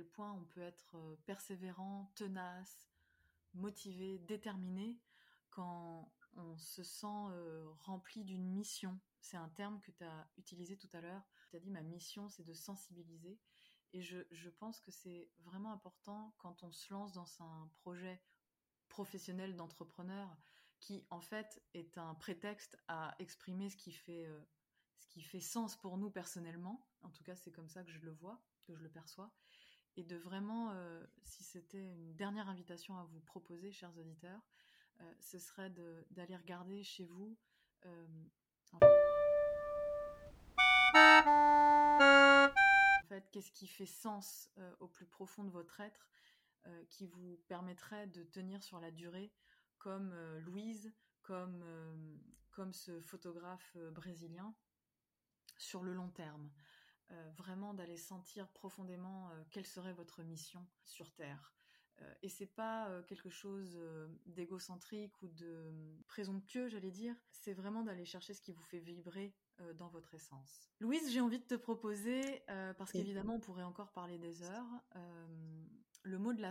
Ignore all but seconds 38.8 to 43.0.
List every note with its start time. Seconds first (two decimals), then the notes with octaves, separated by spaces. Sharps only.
38.82 D5
40.58 F#5 D6
40.94 D#4 F#5 A5 A#5 E6
41.25 D4
41.99 C#4 C#5 F6
42.56 G5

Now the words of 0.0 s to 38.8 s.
point on peut être persévérant, tenace, motivé, déterminé quand on se sent euh, rempli d'une mission. C'est un terme que tu as utilisé tout à l'heure. Tu as dit ma mission, c'est de sensibiliser. Et je, je pense que c'est vraiment important quand on se lance dans un projet professionnel d'entrepreneur qui, en fait, est un prétexte à exprimer ce qui fait, euh, ce qui fait sens pour nous personnellement. En tout cas, c'est comme ça que je le vois, que je le perçois. Et de vraiment, euh, si c'était une dernière invitation à vous proposer, chers auditeurs, ce serait d'aller regarder chez vous, euh, en